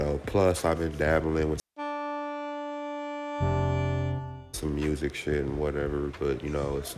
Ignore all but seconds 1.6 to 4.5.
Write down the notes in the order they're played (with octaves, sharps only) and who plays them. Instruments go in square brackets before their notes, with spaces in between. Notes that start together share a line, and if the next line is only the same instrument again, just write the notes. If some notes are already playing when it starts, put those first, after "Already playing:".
[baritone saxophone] D4
[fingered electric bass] F1 [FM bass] C3